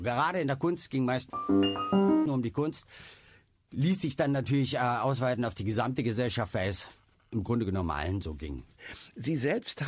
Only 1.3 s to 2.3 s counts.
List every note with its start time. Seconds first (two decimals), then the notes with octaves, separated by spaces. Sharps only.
1.33 D6
1.49 G2
1.63 F7
1.76 D#6
1.92 G3
2.08 D#4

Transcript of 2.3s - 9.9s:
nur um die Kunst, ließ sich dann natürlich äh, ausweiten auf die gesamte Gesellschaft, weil es im Grunde genommen allen so ging. Sie selbst